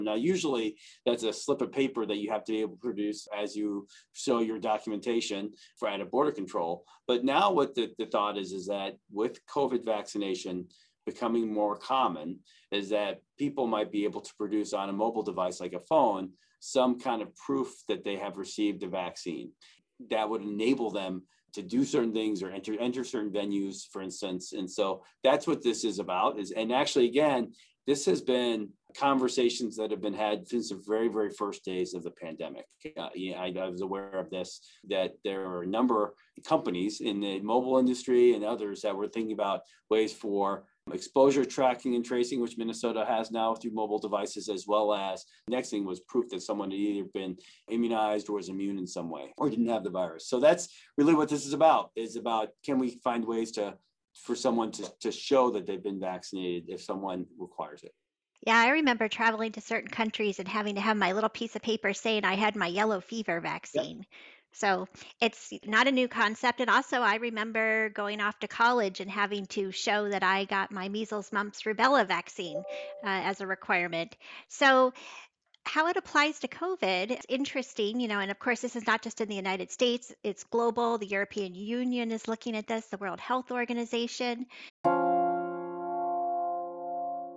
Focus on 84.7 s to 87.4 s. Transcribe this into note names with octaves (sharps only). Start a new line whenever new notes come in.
F3 C#4 F5